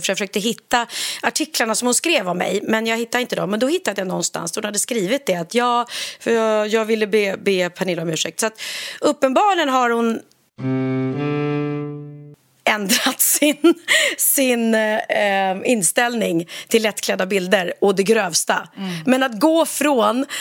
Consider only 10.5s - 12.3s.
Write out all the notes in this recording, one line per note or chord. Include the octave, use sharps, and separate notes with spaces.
C3
D3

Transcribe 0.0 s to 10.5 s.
för jag försökte hitta artiklarna som hon skrev om mig. Men jag hittade inte dem. Men då hittade jag någonstans där hon hade skrivit det att jag, för jag, jag ville be, be Pernilla om ursäkt. Så att uppenbarligen har hon